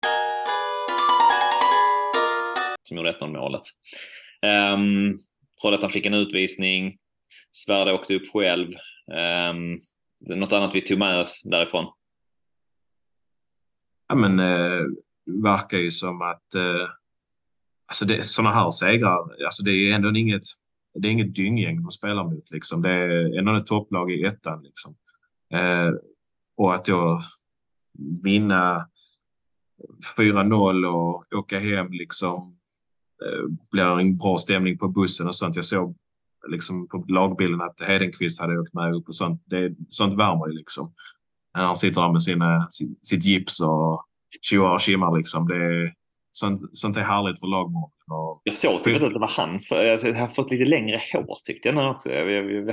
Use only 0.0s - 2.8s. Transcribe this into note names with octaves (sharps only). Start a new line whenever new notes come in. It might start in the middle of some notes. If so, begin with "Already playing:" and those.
F#4 A#4 D#5 G#5
G#4 B4 D5
F4 B4 D5
D6
B5
A#5
F#4 B4 D5 G#5
G#5
A#5
B5
G#4 D5
F4 A#4 D#5 D6
F#4 D5 D#6